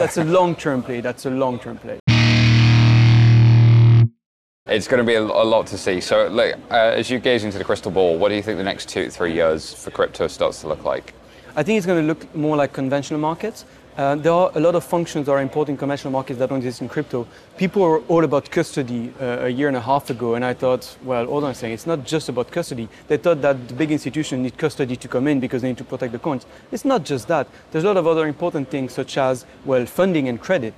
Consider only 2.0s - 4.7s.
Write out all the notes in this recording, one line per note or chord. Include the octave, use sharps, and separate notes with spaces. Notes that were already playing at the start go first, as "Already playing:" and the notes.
A#2 D#4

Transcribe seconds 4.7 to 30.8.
It's going to be a, a lot to see. So, like, uh, as you gaze into the crystal ball, what do you think the next two, three years for crypto starts to look like? I think it's going to look more like conventional markets. Uh, there are a lot of functions that are important in conventional markets that don't exist in crypto. People were all about custody uh, a year and a half ago, and I thought, well, hold on a second, it's not just about custody. They thought that the big institutions need custody to come in because they need to protect the coins. It's not just that. There's a lot of other important things, such as, well, funding and credit.